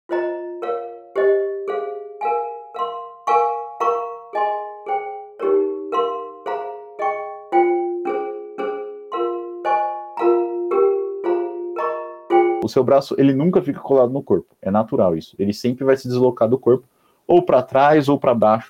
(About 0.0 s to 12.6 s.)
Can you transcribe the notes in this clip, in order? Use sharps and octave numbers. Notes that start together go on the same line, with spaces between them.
F4 C5 D#5 A#5
A#4 C#5 F5
G4 C5 D#5
G#4 C5 F5
A#4 F5 G#5
A#4 F5 C6
A#4 F5 G#5 C#6
A#4 F5 A#5 C#6
G#4 D#5 G#5 C6
G#4 C5 G5
D#4 G4 A#4 C#5
A#4 F5 C6
G#4 C5 F5 A#5
G#4 D#5 G5 C#6
F4 C5 G5
C#4 G#4 C5
C#4 G#4 C5
F4 A#4 F5 C6
C5 D#5 G#5 C#6
F4 A#4 F5 A#5
C#4 G4 A#4
F4 G#4 C5 F5 A#5
A#4 D#5 A#5 C#6
F4 G#4 C5 G5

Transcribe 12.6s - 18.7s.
O seu braço, ele nunca fica colado no corpo. É natural isso. Ele sempre vai se deslocar do corpo, ou para trás ou para baixo.